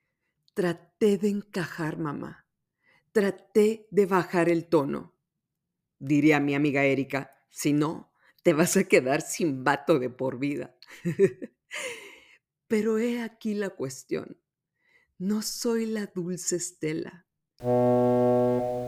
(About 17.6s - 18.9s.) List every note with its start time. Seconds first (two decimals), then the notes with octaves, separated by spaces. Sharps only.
17.62 B2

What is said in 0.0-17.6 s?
Traté de encajar, mamá. Traté de bajar el tono. Diría mi amiga Erika, si no, te vas a quedar sin vato de por vida. Pero he aquí la cuestión. No soy la dulce Estela.